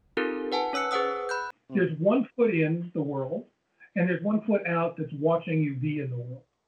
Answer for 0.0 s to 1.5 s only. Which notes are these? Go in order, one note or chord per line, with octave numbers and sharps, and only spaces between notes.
C4 D#4 F4 G4 A4 A#4
B4 F#5 G#5 A5
C#4 C#5 E6 F#6 C#7
G#4 B4 C5 F#5 D#6 E6
B5 F#6 G6